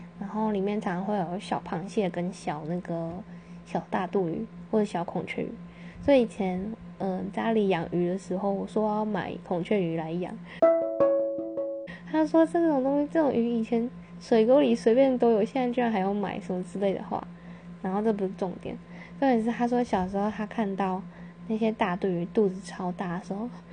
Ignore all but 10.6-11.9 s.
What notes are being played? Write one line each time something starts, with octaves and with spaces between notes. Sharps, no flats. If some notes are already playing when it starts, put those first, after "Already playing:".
E4 E5
C#5
E4 C#5
C#5
E4
C#5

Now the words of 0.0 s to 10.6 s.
然后里面常常会有小螃蟹跟小那个小大肚鱼或者小孔雀鱼，所以以前嗯家里养鱼的时候，我说要买孔雀鱼来养，